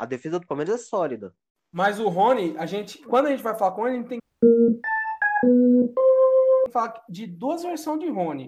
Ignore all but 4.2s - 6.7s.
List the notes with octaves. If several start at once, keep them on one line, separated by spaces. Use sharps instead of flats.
A#3
A5
G#5
B3
C5